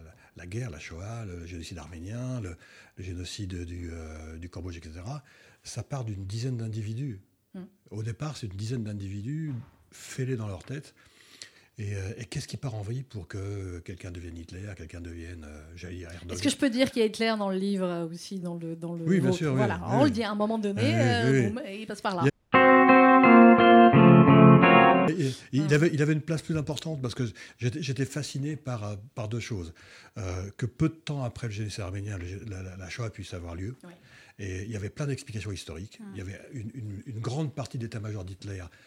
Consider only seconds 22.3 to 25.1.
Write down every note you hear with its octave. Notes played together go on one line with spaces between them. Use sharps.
C4 F#4 C5
C4 F#4 C5
A#3 F4 C5
A#3 F4 C5
C#3 F3 A3
C#3 F3 A3
F#3 C4 F4 A#4 C#5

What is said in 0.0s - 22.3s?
la, guerre, la Shoah, le génocide arménien, le, le génocide du, euh, du Cambodge, etc., ça part d'une dizaine d'individus. Mm. Au départ, c'est une dizaine d'individus fêlés dans leur tête et, euh, et qu'est-ce qui part en vrille pour que quelqu'un devienne Hitler, quelqu'un devienne, euh, dire, Erdogan Est-ce que je peux dire qu'il y a Hitler dans le livre euh, aussi, dans le dans le Oui, bien sûr. Voilà, oui, on oui. le dit à un moment donné, euh, oui, il passe par là.